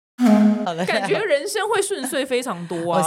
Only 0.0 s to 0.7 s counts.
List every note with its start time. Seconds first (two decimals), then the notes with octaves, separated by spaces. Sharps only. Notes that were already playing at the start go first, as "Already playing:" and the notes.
0.19 B3
0.27 G#3